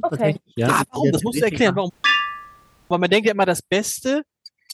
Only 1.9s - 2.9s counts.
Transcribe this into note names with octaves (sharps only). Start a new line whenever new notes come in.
D6 G#6 A6 B6 D#7 F7